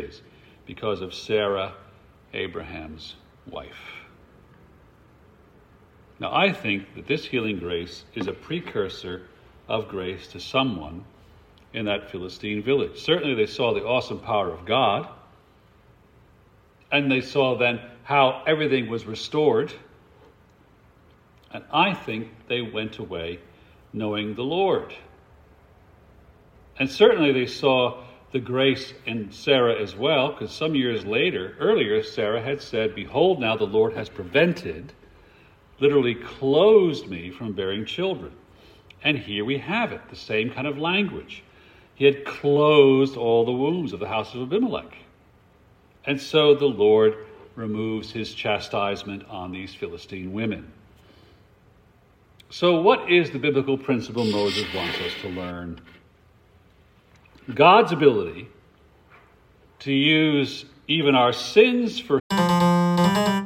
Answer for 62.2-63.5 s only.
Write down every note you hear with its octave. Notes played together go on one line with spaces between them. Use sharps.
G3
F3
F3
F3
F3
G3
G#3
G3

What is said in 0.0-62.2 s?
is, because of Sarah, Abraham's wife. Now, I think that this healing grace is a precursor of grace to someone in that Philistine village. Certainly, they saw the awesome power of God, and they saw then how everything was restored. And I think they went away knowing the Lord. And certainly, they saw the grace in Sarah as well, because some years later, earlier, Sarah had said, Behold, now the Lord has prevented literally closed me from bearing children. And here we have it, the same kind of language. He had closed all the wombs of the house of Abimelech. And so the Lord removes his chastisement on these Philistine women. So, what is the biblical principle Moses wants us to learn? God's ability to use even our sins for